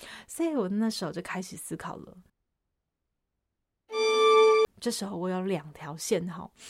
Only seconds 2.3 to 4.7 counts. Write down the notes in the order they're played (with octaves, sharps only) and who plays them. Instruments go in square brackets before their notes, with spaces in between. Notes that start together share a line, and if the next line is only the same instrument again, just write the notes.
[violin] A4 D6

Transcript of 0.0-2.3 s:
所以我那时候就开始思考了。